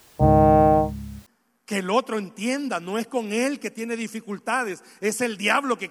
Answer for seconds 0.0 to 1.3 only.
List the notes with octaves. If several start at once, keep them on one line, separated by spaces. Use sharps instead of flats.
C#2 G#2 D#3